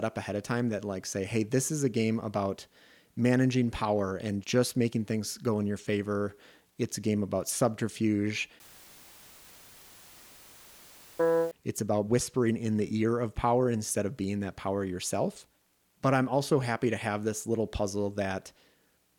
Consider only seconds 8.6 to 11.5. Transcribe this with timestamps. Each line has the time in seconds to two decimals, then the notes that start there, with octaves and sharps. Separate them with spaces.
11.19 E3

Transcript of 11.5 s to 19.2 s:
It's about whispering in the ear of power instead of being that power yourself. But I'm also happy to have this little puzzle that